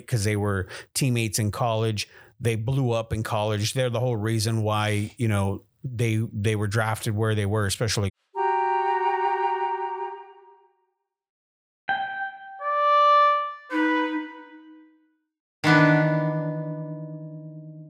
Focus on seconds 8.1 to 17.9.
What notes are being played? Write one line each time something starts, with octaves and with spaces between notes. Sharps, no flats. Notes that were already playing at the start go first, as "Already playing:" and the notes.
F#4 G4 A#5
G5
D5
D#4 B4
D#3 E3 B3 D4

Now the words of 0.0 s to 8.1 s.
Because they were teammates in college. They blew up in college. They're the whole reason why you know they they were drafted where they were, especially